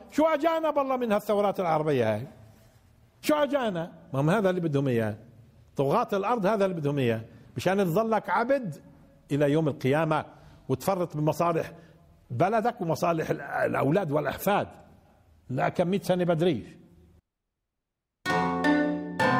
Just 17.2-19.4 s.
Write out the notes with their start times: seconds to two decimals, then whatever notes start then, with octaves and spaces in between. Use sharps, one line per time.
18.26 F2 F#4
18.64 D4
19.20 C3 G#3 B3 A5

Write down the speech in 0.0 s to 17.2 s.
شو أجانا بالله من هالثورات العربية هاي؟ شو أجانا؟ ما هذا اللي بدهم إياه. طغاة الأرض هذا اللي بدهم إياه. مشان تظلك عبد إلى يوم القيامة وتفرط بمصالح بلدك ومصالح الأولاد والأحفاد. لا كم 100 سنة بدريش.